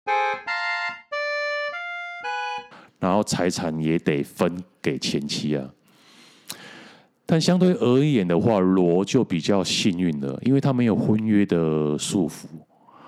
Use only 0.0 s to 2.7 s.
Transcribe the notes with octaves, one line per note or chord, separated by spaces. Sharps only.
G#4 A4 C5 G5 G#5
F5 A5 A#5 C6
D5
F5
B4 G#5 F#6